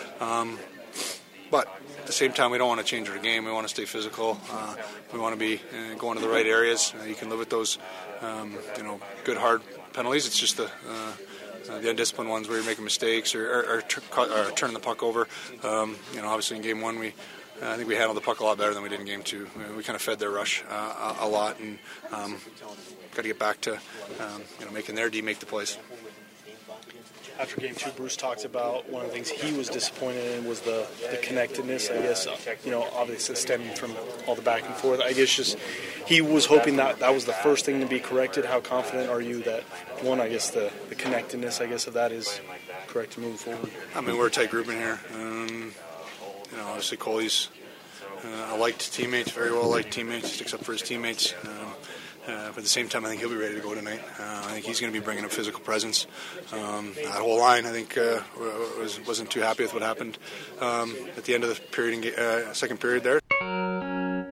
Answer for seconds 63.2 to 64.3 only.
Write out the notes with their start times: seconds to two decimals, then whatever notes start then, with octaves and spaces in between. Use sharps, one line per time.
63.31 C#5
63.41 F#3 A#4
63.82 C#4